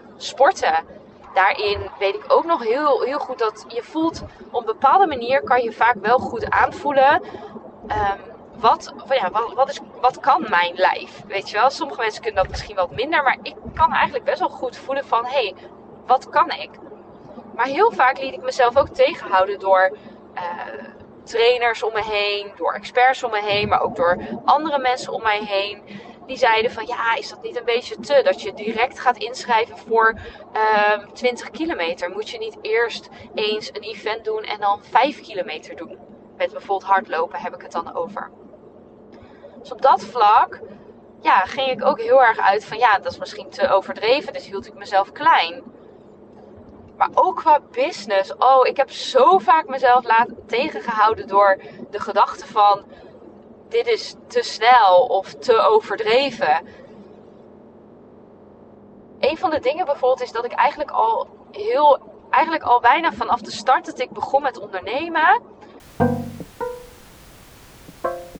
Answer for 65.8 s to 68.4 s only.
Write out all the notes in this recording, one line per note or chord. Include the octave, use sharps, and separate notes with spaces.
G1 A#3 B3 B4 C5 G5
A#4 B4
F4 C5 C#5 E5